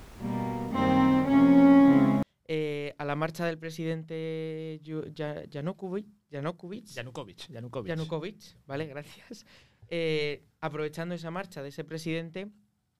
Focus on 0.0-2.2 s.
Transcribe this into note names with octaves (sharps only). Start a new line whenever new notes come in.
B2 G3 A#3
F#2 D#3 G3 A#3 C4
C3 F3 A#3 C#4
C#3 E3 G#3 C4